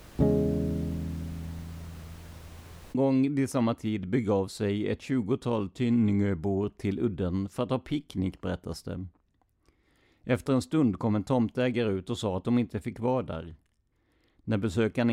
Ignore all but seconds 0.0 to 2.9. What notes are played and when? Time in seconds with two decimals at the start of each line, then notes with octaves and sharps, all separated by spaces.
0.19 E2 C#3 G#3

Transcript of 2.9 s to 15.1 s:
gång vid samma tid begav sig ett tjugotal Tynningöbor till udden för att ha picknick berättas det. Efter en stund kom en tomtägare ut och sa att de inte fick vara där. När besökarna